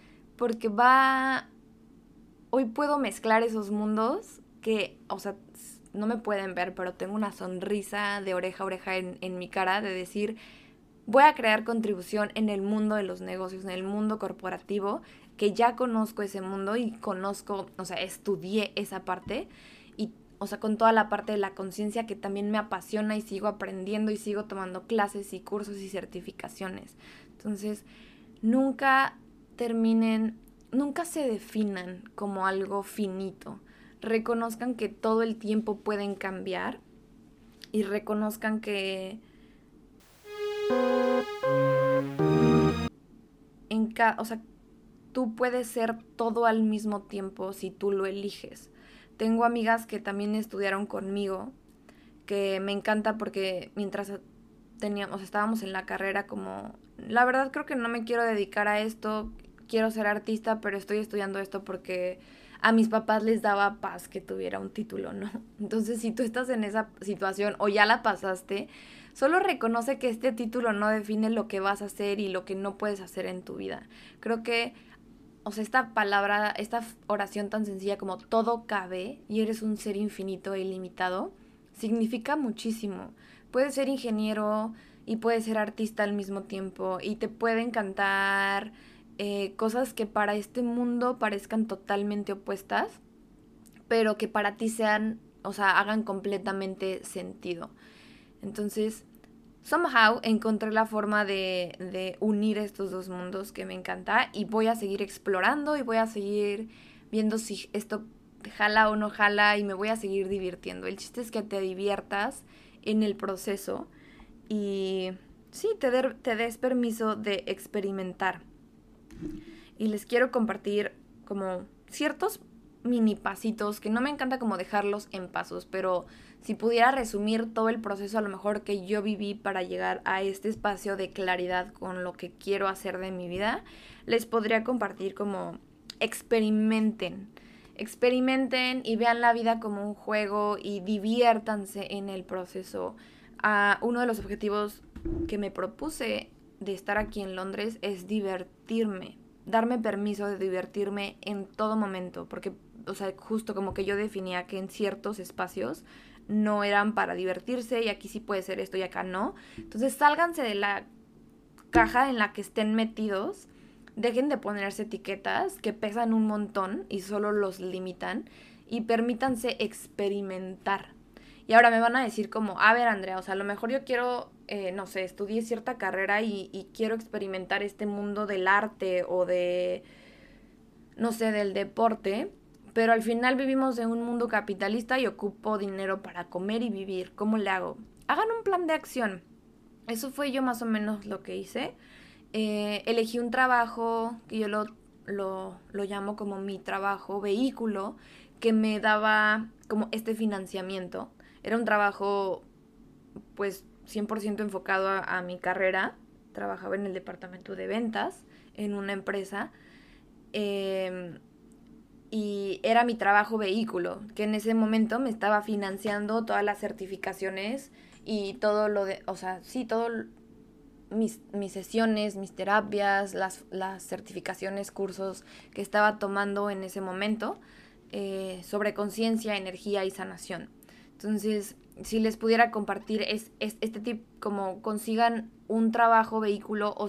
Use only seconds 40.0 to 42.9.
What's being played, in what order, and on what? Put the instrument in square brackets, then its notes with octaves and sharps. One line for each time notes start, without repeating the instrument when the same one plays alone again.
[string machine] G#4
[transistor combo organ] B3 C5
[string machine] C#3 [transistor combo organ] C5
[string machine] E2 A#3 D#6 [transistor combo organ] D#3 G4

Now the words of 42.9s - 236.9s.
en o sea, tú puedes ser todo al mismo tiempo si tú lo eliges. Tengo amigas que también estudiaron conmigo que me encanta porque mientras teníamos, estábamos en la carrera como, la verdad creo que no me quiero dedicar a esto, quiero ser artista, pero estoy estudiando esto porque a mis papás les daba paz que tuviera un título, ¿no? Entonces, si tú estás en esa situación o ya la pasaste, solo reconoce que este título no define lo que vas a hacer y lo que no puedes hacer en tu vida. Creo que, o sea, esta palabra, esta oración tan sencilla como todo cabe y eres un ser infinito e ilimitado, significa muchísimo. Puedes ser ingeniero y puedes ser artista al mismo tiempo y te puede encantar eh, cosas que para este mundo parezcan totalmente opuestas, pero que para ti sean, o sea, hagan completamente sentido. Entonces, somehow encontré la forma de, de unir estos dos mundos que me encanta y voy a seguir explorando y voy a seguir viendo si esto jala o no jala y me voy a seguir divirtiendo. El chiste es que te diviertas en el proceso y sí, te, te des permiso de experimentar. Y les quiero compartir como ciertos mini pasitos que no me encanta como dejarlos en pasos, pero si pudiera resumir todo el proceso a lo mejor que yo viví para llegar a este espacio de claridad con lo que quiero hacer de mi vida, les podría compartir como experimenten experimenten y vean la vida como un juego y diviértanse en el proceso. Ah, uno de los objetivos que me propuse de estar aquí en Londres es divertirme, darme permiso de divertirme en todo momento, porque, o sea, justo como que yo definía que en ciertos espacios no eran para divertirse y aquí sí puede ser esto y acá no. Entonces sálganse de la caja en la que estén metidos dejen de ponerse etiquetas que pesan un montón y solo los limitan y permítanse experimentar. Y ahora me van a decir como, a ver Andrea, o sea, a lo mejor yo quiero, eh, no sé, estudié cierta carrera y, y quiero experimentar este mundo del arte o de, no sé, del deporte, pero al final vivimos en un mundo capitalista y ocupo dinero para comer y vivir. ¿Cómo le hago? Hagan un plan de acción. Eso fue yo más o menos lo que hice. Eh, elegí un trabajo que yo lo, lo, lo llamo como mi trabajo vehículo, que me daba como este financiamiento. Era un trabajo pues 100% enfocado a, mi carrera. Trabajaba en el departamento de ventas en una empresa. Em, y era mi trabajo vehículo, que en ese momento me estaba financiando todas las certificaciones y todo lo de, o sea, sí, todo mis, mis sesiones, mis terapias, las, las, certificaciones, cursos que estaba tomando en ese momento eh, sobre conciencia, energía y sanación. Entonces, si les pudiera compartir es, es, este tip, como consigan un trabajo vehículo o